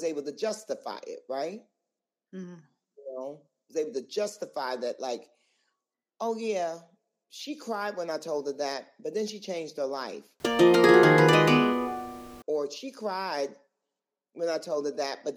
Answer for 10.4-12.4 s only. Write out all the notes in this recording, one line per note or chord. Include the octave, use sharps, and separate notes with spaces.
A#3 D5
F3 D#5
A#3 A#4
F3 G#4
F#4
D#3 G#4
D#3 B4
G#3 D5 D#5
B3 D5